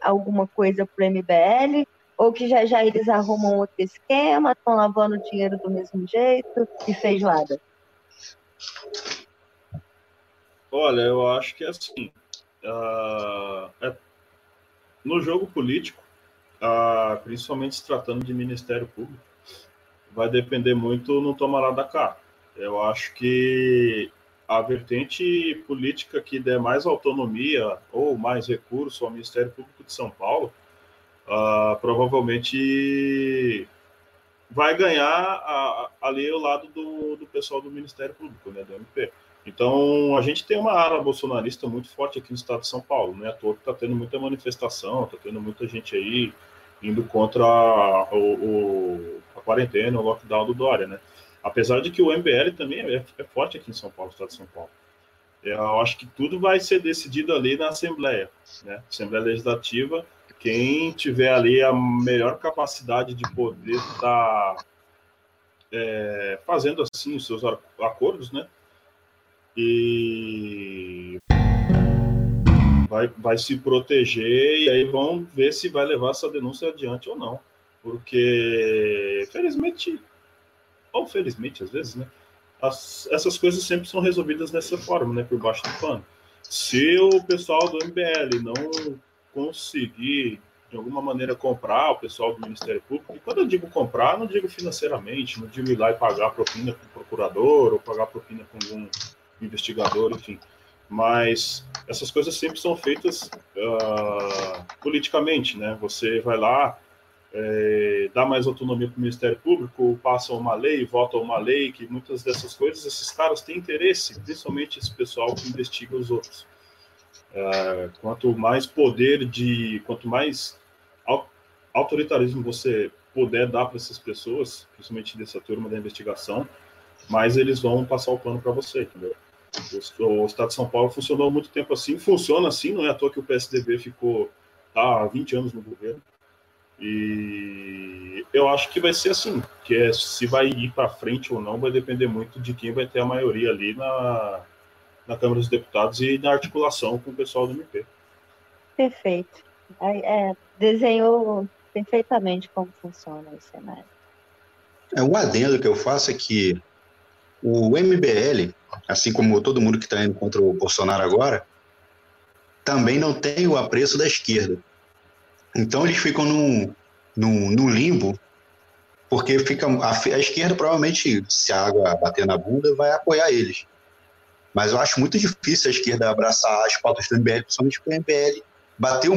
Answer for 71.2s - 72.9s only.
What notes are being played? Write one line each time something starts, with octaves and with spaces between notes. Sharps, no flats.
G1 A#2
F#1 A#2 F#3
E1 D#2 A2
C#2